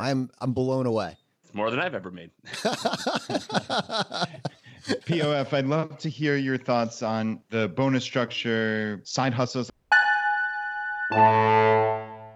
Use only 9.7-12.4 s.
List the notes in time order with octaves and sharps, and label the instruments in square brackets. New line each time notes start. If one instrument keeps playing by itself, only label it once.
[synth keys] G#5 F#6 A6
[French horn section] A2 [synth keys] A5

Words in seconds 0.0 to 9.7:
I'm I'm blown away. It's more than I've ever made. POF, I'd love to hear your thoughts on the bonus structure, side hustles.